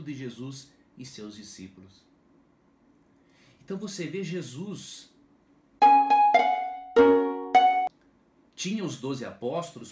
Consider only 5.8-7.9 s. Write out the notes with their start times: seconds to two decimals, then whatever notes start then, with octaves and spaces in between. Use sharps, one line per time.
5.82 G#4 G#5
5.85 C#4
6.10 G#5
6.34 F5
6.39 F#5
6.96 C#4 F#4 A#4
7.55 F#5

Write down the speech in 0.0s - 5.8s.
de Jesus e seus discípulos. Então você vê Jesus